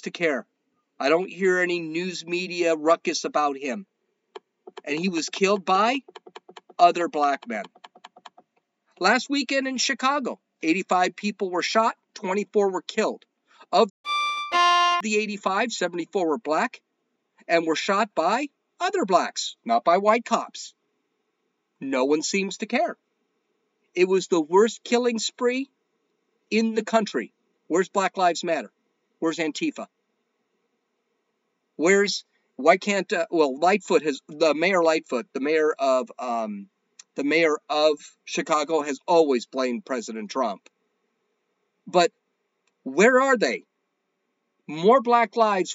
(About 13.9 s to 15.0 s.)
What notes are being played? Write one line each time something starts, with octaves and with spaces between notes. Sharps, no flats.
D6
F4